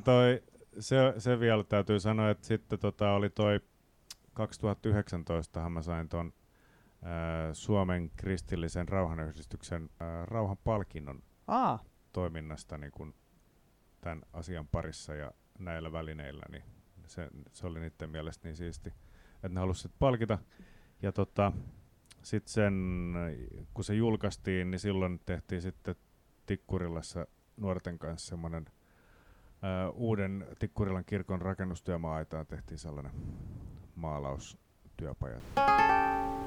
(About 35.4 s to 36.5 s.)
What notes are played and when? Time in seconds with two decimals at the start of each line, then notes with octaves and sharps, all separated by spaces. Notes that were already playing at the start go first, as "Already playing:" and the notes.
35.57 C#4
35.68 G#4
35.78 A4
35.89 G4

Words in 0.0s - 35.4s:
toi, se, se vielä täytyy sanoa, että sitten tota oli toi 2019 mä sain ton Suomen kristillisen rauhanyhdistyksen äh, rauhanpalkinnon Aa. toiminnasta niin kun tämän asian parissa ja näillä välineillä, niin se, se oli niiden mielestä niin siisti, että ne halusivat palkita. Ja tota, sitten sen, kun se julkaistiin, niin silloin tehtiin sitten Tikkurilassa nuorten kanssa semmoinen uuden Tikkurilan kirkon rakennustyömaa-aitaan tehtiin sellainen maalaustyöpaja